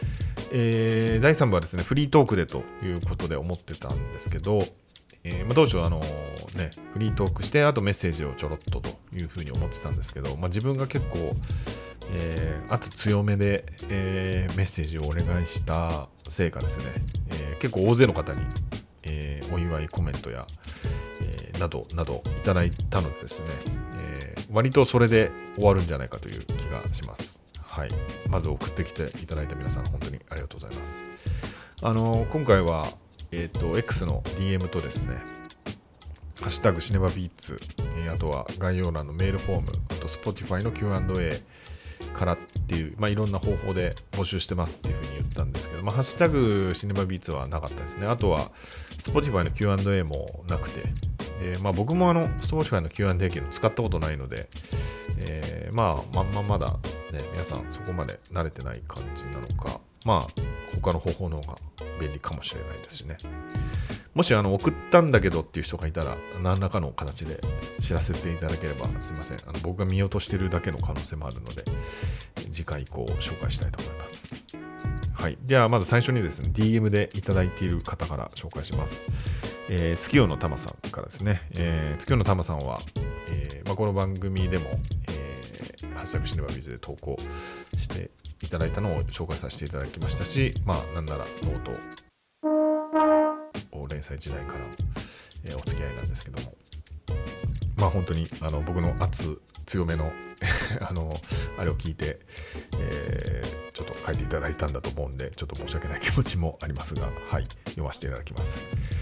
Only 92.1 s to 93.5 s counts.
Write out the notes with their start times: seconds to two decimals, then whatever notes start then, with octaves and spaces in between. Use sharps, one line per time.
92.44 D#4
92.94 D#4